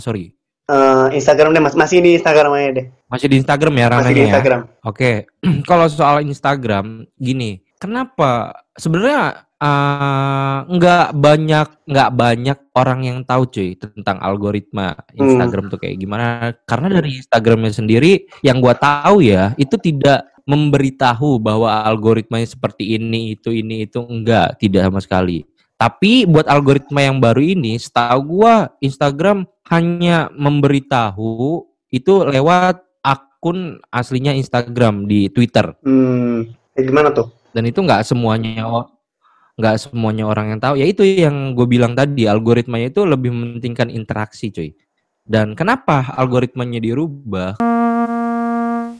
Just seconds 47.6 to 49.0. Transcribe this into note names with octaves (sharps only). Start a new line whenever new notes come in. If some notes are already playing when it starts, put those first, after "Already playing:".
Already playing: A#3
A#3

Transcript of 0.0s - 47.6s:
Sorry. Eh, Instagram deh mas. Masih di Instagram aja deh. Masih di Instagram ya masih ranahnya di ya? Instagram. Oke, kalau soal Instagram gini, kenapa? Sebenarnya nggak banyak nggak banyak orang yang tahu cuy tentang algoritma Instagram tuh kayak gimana? Karena dari Instagramnya sendiri yang gua tahu ya itu tidak memberitahu bahwa algoritmanya seperti ini itu ini itu enggak. Tidak sama sekali. Tapi buat algoritma yang baru ini, setahu gua Instagram hanya memberitahu itu lewat akun aslinya Instagram di Twitter. Hmm, ya gimana tuh? Dan itu nggak semuanya nggak semuanya orang yang tahu. Ya itu yang gue bilang tadi, algoritmanya itu lebih mementingkan interaksi, cuy. Dan kenapa algoritmanya dirubah?